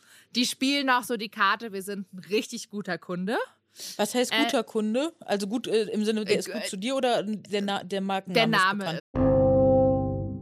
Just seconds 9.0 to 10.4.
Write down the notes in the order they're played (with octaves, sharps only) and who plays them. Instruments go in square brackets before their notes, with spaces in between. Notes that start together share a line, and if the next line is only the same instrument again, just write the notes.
[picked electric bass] G1 C2 [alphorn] C4